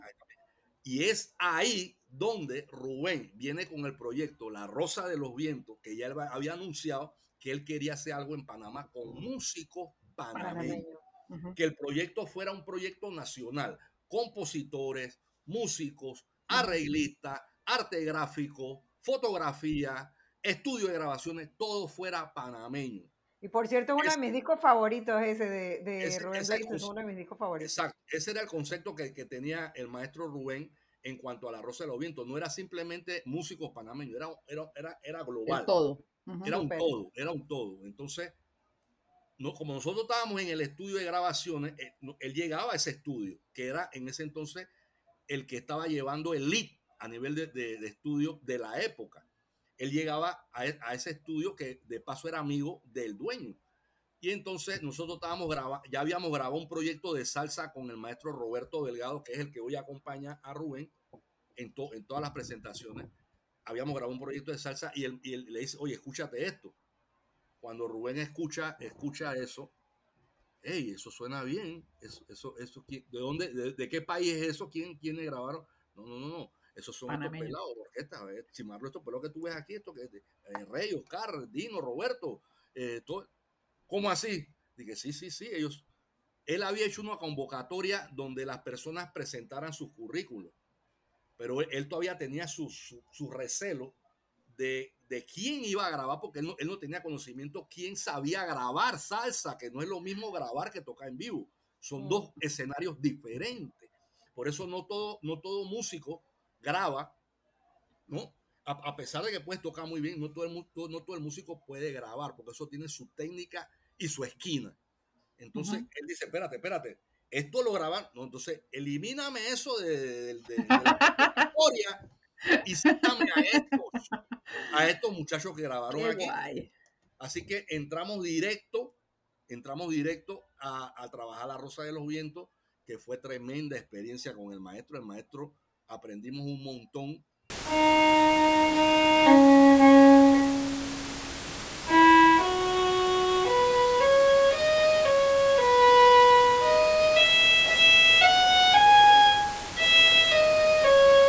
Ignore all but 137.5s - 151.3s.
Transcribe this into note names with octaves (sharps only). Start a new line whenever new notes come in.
D#4
D#4
C#4
C#4
E4
F#4
B4
C#5
D#5
C#5
B4
D#5
E5
E5
F#5
G#5
E5
D#5
C#5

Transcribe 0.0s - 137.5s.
Y es ahí donde Rubén viene con el proyecto La Rosa de los Vientos, que ya había anunciado que él quería hacer algo en Panamá con músicos panameños. Que el proyecto fuera un proyecto nacional, compositores, músicos, arreglistas, arte gráfico, fotografía, estudio de grabaciones, todo fuera panameño. Y por cierto, es uno de mis discos favoritos ese de, Rubén es uno de mis discos favoritos. Exacto, ese era el concepto que, tenía el maestro Rubén en cuanto a la Rosa de los Vientos. No era simplemente músicos panameños, era, era, era, global. todo. Era un todo, era un todo. Entonces, no, como nosotros estábamos en el estudio de grabaciones, eh, él, llegaba a ese estudio, que era en ese entonces el que estaba llevando el lead a nivel de, de estudio de la época él llegaba e, a, ese estudio que de paso era amigo del dueño. Y entonces nosotros estábamos grabando, ya habíamos grabado un proyecto de salsa con el maestro Roberto Delgado, que es el que hoy acompaña a Rubén en, en todas las presentaciones. Habíamos grabado un proyecto de salsa y él, le dice, oye, escúchate esto. Cuando Rubén escucha, escucha eso, hey, eso suena bien. Eso, eso, eso, ¿de dónde, de, qué país es eso? ¿Quién, quiénes grabaron? No, no, no, no. Esos son estos pelados orquestas. Chimarro, estos pelados que tú ves aquí, esto que eh, Rey, Oscar, Dino, Roberto, eh, todo. ¿Cómo así? Dije, sí, sí, sí, ellos. Él había hecho una convocatoria donde las personas presentaran sus currículos, pero él, todavía tenía su, su, recelo de, de, quién iba a grabar, porque él no, él no tenía conocimiento quién sabía grabar salsa, que no es lo mismo grabar que tocar en vivo. Son mm. dos escenarios diferentes. Por eso no todo, no todo músico graba, ¿no? A, pesar de que puedes tocar muy bien, no todo, el, no todo el músico puede grabar, porque eso tiene su técnica y su esquina. Entonces él dice, espérate, espérate, esto lo graban, no, entonces elimíname eso de, la historia y sácame a estos, a estos muchachos que grabaron aquí. Así que entramos directo, entramos directo a, a, trabajar la Rosa de los Vientos, que fue tremenda experiencia con el maestro. El maestro aprendimos un montón